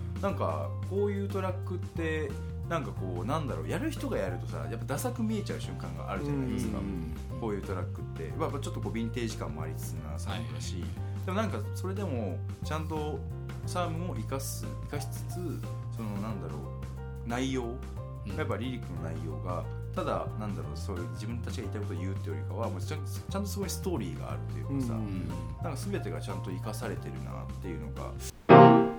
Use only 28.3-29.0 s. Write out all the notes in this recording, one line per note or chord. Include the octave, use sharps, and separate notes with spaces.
C3 E3 A#3